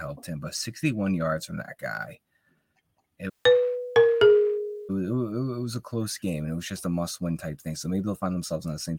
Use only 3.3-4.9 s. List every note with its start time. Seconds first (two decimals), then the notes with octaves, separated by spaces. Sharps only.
3.45 B4
3.96 A#4
4.21 G#4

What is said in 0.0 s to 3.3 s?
helped him. But 61 yards from that guy, it